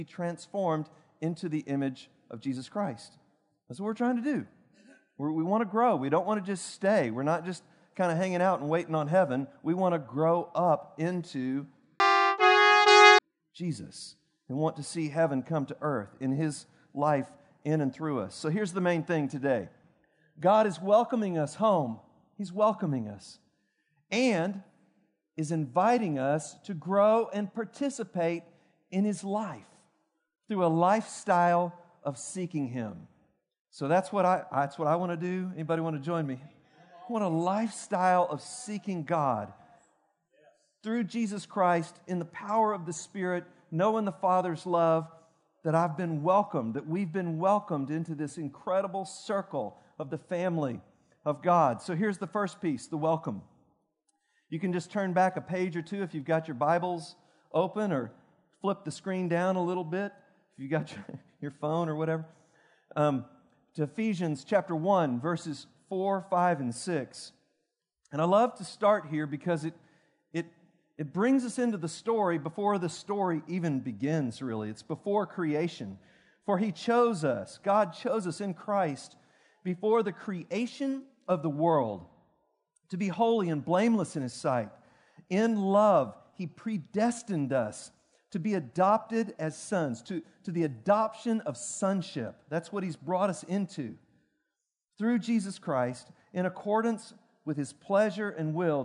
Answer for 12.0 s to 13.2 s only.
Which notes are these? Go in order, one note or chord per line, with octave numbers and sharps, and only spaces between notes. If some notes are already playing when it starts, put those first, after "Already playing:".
Already playing: F4 G4
F#4 G#4
F#4 G#4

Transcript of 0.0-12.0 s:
transformed into the image of Jesus Christ. That's what we're trying to do. We're, we want to grow. We don't want to just stay. We're not just kind of hanging out and waiting on heaven. We want to grow up into